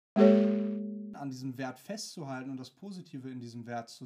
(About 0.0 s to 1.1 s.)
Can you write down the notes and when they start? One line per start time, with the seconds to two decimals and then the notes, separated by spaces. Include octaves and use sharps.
0.16 G#3 A#3 G4 A4 C#5